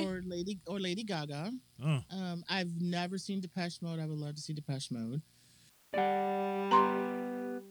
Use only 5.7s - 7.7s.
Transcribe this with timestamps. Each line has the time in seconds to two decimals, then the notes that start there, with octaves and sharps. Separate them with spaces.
5.94 G3 D5 F#5
6.71 B3 G4 A#5 C6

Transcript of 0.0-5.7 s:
or Lady or Lady Gaga. Oh. Um, I've never seen Depeche Mode. I would love to see Depeche Mode.